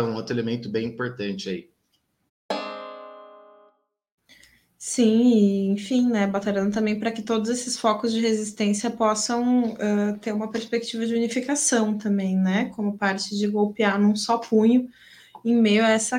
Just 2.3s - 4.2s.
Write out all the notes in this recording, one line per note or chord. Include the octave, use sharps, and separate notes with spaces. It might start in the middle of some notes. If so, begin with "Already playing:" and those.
G#3 C4 D4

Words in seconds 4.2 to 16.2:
Sim, e, enfim, né, batalhando também para que todos esses focos de resistência possam uh, ter uma perspectiva de unificação também, né, como parte de golpear num só punho em meio a essa